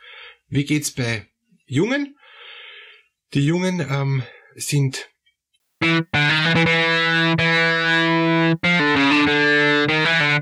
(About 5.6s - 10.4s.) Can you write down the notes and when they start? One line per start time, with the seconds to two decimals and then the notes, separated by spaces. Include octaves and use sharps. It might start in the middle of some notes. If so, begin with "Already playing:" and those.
5.82 E3
6.14 D3
6.29 D#3
6.45 E3
6.55 E3
6.66 E3
7.39 E3
8.64 F3
8.79 D3
8.95 C#3
9.10 D3
9.27 D3
9.89 D#3
10.05 E3
10.20 D3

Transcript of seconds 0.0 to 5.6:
Wie geht's bei Jungen? Die Jungen ähm, sind